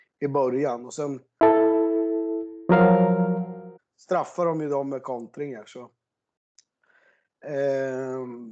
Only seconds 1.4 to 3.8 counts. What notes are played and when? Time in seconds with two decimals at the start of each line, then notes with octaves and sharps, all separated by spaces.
1.41 E4 A4
2.69 F3 F#3 A#4 F5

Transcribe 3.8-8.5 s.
straffar de ju dem med kontringar. Så. Eh,